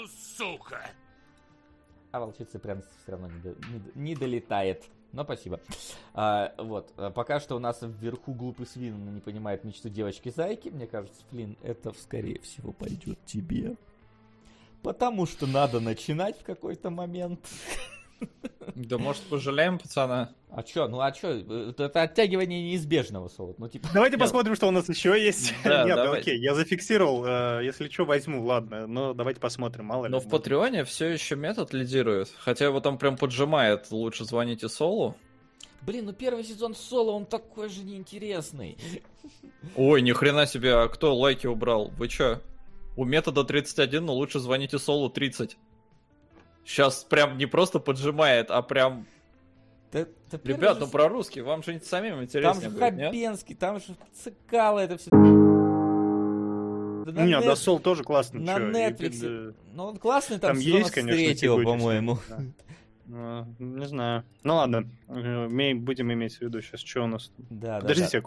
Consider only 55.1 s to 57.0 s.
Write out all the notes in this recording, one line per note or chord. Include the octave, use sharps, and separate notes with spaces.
G#2 D#3 G#3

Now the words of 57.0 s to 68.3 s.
На, Не, нет- да, Сол тоже классно. на Netflix. э, Ну, он классный там, Там есть, конечно, третьего, текучесть, по-моему. да. Ну, Не знаю. Ну ладно, э, будем иметь в виду сейчас, что у нас. Да, да, Подождите, да.